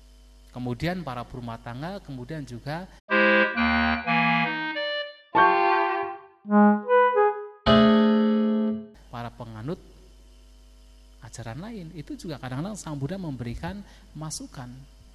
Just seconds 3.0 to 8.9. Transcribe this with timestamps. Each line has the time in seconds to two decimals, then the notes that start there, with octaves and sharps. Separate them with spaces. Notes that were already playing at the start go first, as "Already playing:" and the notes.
3.10 G#3 E4 G4 C5
3.56 D#2 A#3 G5 F#6
4.06 E3 A#3 G#5
4.44 D#4
4.75 D5
5.35 F4 G4 A5 C#6 G6
6.47 G#3
6.86 B4
7.15 G#4
7.66 A3 D4 G#4 C5 D#5